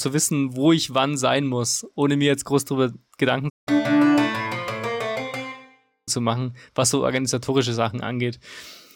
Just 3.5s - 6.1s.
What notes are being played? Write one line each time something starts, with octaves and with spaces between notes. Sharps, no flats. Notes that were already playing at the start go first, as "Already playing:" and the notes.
A3 D4
D3 D4
E4
A3
A2
F3
A2
A#3
A3
C4
C4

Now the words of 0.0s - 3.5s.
zu wissen, wo ich wann sein muss, ohne mir jetzt groß darüber Gedanken